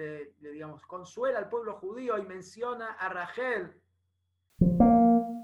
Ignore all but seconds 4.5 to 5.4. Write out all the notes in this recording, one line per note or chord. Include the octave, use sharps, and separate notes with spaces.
F3
A#3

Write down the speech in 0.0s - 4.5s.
consuela al pueblo judío y menciona a Rachel,